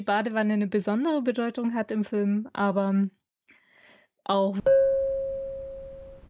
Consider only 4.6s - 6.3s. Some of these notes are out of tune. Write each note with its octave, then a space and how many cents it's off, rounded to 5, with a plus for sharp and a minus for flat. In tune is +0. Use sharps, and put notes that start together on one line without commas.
C#5 -40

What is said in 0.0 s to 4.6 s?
Badewanne eine besondere Bedeutung hat im Film, aber auch